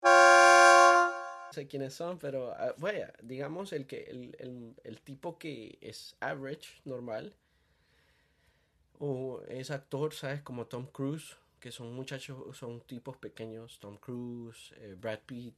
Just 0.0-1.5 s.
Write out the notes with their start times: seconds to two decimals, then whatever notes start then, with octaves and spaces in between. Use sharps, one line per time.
0.05 F4 C#5 G5